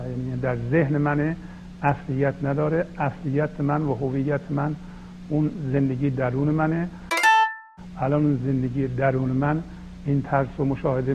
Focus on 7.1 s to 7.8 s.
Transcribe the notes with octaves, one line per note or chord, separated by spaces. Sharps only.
E4
F5
A4